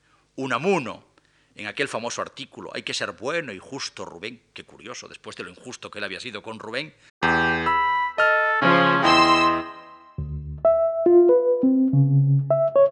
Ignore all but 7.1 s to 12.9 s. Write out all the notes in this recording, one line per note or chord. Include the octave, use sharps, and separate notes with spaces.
E2 G4
B5 E6
A4 D#5 F6
C#3 F3 C#4
E2 E4 D#5 G5 C6 E6
D2
E5
F4
B4
C4
C#3
E5
C#5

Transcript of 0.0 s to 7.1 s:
Unamuno, en aquel famoso artículo, hay que ser bueno y justo, Rubén, qué curioso, después de lo injusto que él había sido con Rubén,